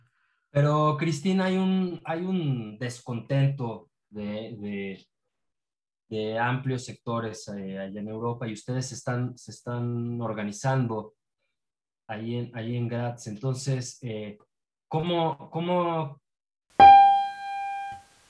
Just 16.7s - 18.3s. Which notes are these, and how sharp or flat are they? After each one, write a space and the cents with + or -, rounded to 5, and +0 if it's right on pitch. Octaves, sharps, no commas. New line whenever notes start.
G5 +20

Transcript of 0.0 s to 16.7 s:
Pero, Cristina, hay un, hay un descontento de, de amplios sectores eh, allá en Europa y ustedes están, se están organizando ahí en, en Graz. Entonces, eh, ¿cómo, ¿cómo,